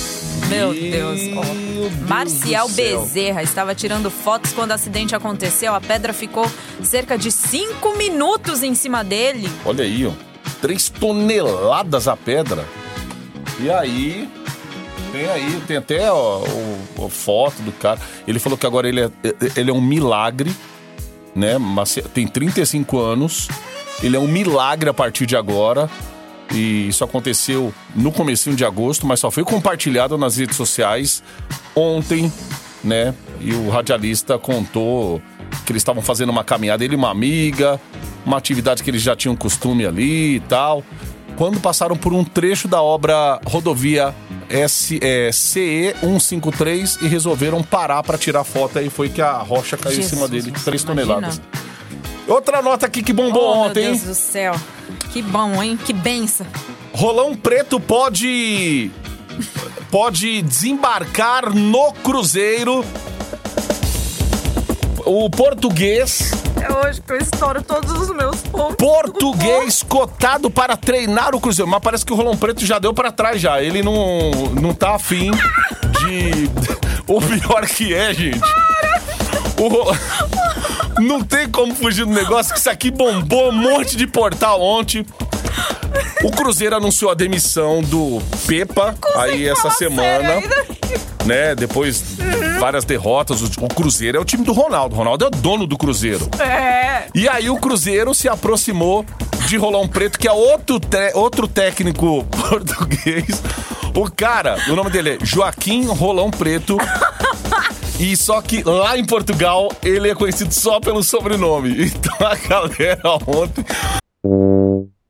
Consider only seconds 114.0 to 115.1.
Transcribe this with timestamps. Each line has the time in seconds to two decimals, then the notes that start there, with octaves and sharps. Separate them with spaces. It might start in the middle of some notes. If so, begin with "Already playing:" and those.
114.25 G2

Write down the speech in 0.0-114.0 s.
Meu Deus. Deus Marcial. Bezerra estava tirando fotos quando o acidente aconteceu. A pedra ficou cerca de 5 minutos em cima dele. Olha aí, ó. 3 toneladas a pedra. E aí. Tem aí, tem até ó, o, a foto do cara. Ele falou que agora ele é, ele é um milagre, né? Mas tem 35 anos. Ele é um milagre a partir de agora. E isso aconteceu no comecinho de agosto, mas só foi compartilhado nas redes sociais ontem, né? E o radialista contou que eles estavam fazendo uma caminhada, ele e uma amiga, uma atividade que eles já tinham costume ali e tal. Quando passaram por um trecho da obra rodovia S, é, CE 153 e resolveram parar para tirar foto, aí foi que a rocha caiu em cima Jesus, dele, 3 imagina. toneladas. Outra nota aqui que bombou oh, ontem, meu? Deus do céu. Que bom, hein? Que benção. Rolão Preto pode. pode desembarcar no Cruzeiro. O português. É hoje que eu estouro todos os meus pontos. Português cotado para treinar o Cruzeiro. Mas parece que o Rolão Preto já deu para trás já. Ele não, não tá afim de. O pior que é, gente. O Ro- Não tem como fugir do negócio que isso aqui bombou um monte de portal ontem. O Cruzeiro anunciou a demissão do Pepa aí essa semana, né? Depois várias derrotas. O o Cruzeiro é o time do Ronaldo. O Ronaldo é o dono do Cruzeiro. É. E aí o Cruzeiro se aproximou de Rolão Preto, que é outro, outro técnico português. O cara, o nome dele é Joaquim Rolão Preto. E só que lá em Portugal ele é conhecido só pelo sobrenome. Então a galera ontem.